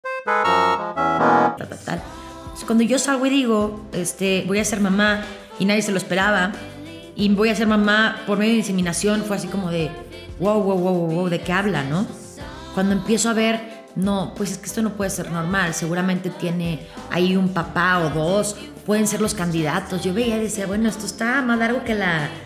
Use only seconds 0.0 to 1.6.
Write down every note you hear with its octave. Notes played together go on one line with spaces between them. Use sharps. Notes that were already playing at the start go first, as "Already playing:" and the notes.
C5
G#3 G#4 A4 B4
F#2 F3 A#5 C#6 E6 F6
F3 G#3
E2 C#4 E5
B2 E3 G#3 A#3 B3 C#4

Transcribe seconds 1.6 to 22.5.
tal, tal, tal. Entonces, cuando yo salgo y digo, este, voy a ser mamá y nadie se lo esperaba, y voy a ser mamá por medio de inseminación, fue así como de, wow, wow, wow, wow, wow, ¿de qué habla, no? Cuando empiezo a ver, no, pues es que esto no puede ser normal, seguramente tiene ahí un papá o dos, pueden ser los candidatos. Yo veía y decía, bueno, esto está más largo que la